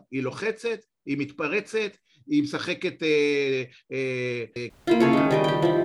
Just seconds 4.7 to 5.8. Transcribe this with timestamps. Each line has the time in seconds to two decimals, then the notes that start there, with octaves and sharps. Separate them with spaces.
4.87 A#3 E4 F4
5.00 C#3 A4 C#5
5.13 D#3 G#3
5.31 G3 D#5 G5
5.44 G4 G5
5.62 F3 E4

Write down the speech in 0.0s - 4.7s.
היא לוחצת, היא מתפרצת, היא משחקת אה, אה, אה,